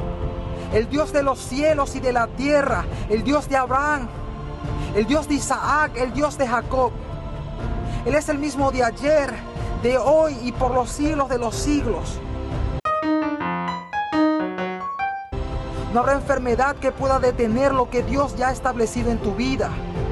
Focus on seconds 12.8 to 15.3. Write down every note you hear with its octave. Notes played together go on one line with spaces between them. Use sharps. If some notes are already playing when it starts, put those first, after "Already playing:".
D#5
D#4
D4
F2
B5
G#5
D#4
F#3
F#3
C#6
G5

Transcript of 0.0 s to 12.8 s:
El Dios de los cielos y de la tierra, el Dios de Abraham, el Dios de Isaac, el Dios de Jacob. Él es el mismo de ayer, de hoy y por los siglos de los siglos.